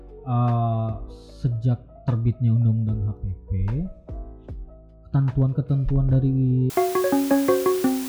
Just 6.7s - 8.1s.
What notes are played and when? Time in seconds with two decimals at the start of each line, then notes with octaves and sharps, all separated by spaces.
6.77 F#4 F5
6.95 F#4
7.04 C#5
7.12 C#4
7.31 C#4 C#5
7.48 F#4 C5
7.66 F#4
7.84 C4